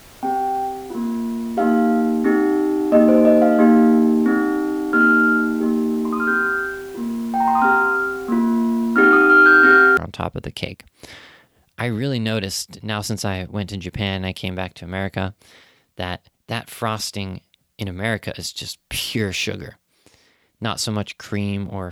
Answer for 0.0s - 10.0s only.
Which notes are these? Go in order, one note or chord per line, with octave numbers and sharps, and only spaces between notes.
C4 G4 G5
A#3 F4
A#3 D#4 G4 F5
C4 D#4 G4
A#3 D#4 G4 D#5
C5
D#5
F5
A#3 D#4 G4
C4 D#4 G4
A#3 D#4 G4 F6
A#3 D#4 G4
C6
D#6
F6
C4 G4 G6
A#3 F4
G5
A#5
C6
D#6
C4 G4 F6
A#3 F4
C4 D#4 G4 F6
D#6
F6
G6
C4 G4 F6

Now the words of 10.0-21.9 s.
on top of the cake. I really noticed now since I went to Japan, I came back to America, that that frosting in America is just pure sugar. Not so much cream or